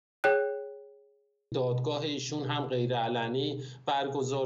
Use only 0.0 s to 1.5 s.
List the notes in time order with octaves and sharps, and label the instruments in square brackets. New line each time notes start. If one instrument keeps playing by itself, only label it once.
[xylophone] G#4 C#5 G5 F#6